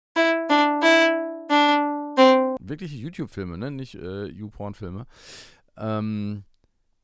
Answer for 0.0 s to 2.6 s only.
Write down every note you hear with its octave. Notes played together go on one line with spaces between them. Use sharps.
E4
D4
E4
D4
C4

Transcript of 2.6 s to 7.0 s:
wirkliche YouTube-Filme, ne? nicht äh, YouPorn-Filme. Ähm,